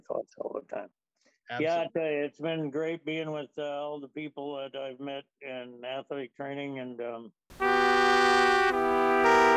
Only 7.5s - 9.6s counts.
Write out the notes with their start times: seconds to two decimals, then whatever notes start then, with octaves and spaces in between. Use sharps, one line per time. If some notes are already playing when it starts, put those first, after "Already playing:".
7.62 B3 F#4 G4
8.69 B3 E4 G4
9.23 A#4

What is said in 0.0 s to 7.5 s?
thoughts all the time. absolutely. Yeah, I tell you, it's been great being with uh, all the people that I've met in athletic training, and um,